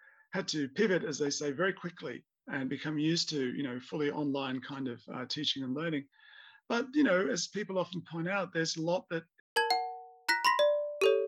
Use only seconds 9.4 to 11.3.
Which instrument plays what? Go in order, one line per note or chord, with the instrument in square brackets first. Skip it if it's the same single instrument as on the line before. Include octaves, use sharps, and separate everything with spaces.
[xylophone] A#4 A5 G#6
F#5
A#5 F#6 A#6 B6
B5 C6 A#6 B6
D5
G4 A4 C#5